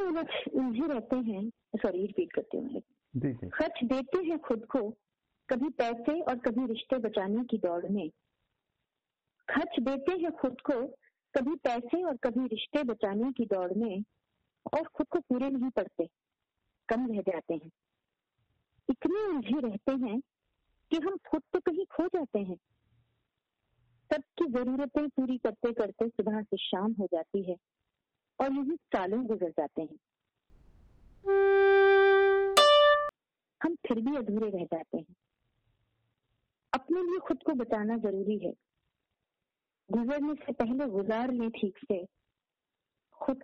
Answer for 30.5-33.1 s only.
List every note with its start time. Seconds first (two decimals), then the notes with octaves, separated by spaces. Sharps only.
31.27 G4
32.57 D5